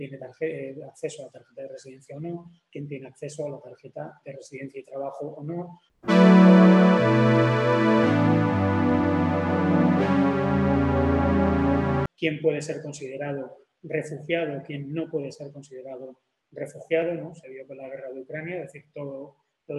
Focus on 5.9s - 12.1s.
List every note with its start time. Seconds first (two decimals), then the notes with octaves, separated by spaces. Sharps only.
6.07 F#3 A3 E4 B4 D5
7.04 B2
8.02 A2 E3 B3 D4
8.50 G2
8.99 F#2
9.97 C#3 G3 C#4
10.45 E2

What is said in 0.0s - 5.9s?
tiene eh, acceso a la tarjeta de residencia o no, quién tiene acceso a la tarjeta de residencia y trabajo o no,